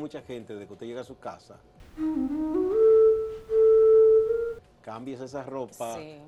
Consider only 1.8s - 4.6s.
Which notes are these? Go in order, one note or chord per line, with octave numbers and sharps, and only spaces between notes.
D#4
C4
D4
D#4
F#4
A4
A4
A#4